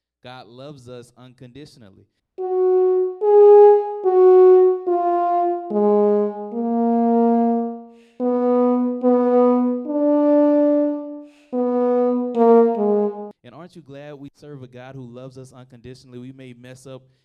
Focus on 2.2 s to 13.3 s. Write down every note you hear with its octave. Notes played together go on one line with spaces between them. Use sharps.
F#4
G#4
F#4
F4
G#3
A#3
B3
B3
D4
B3
A#3
G#3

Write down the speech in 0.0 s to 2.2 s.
God loves us unconditionally.